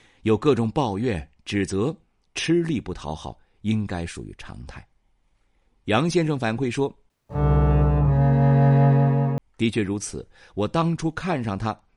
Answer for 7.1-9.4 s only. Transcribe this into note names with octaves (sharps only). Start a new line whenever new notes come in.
C2 D3
C#3 A#3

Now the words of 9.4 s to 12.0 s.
：“的确如此，我当初看上他，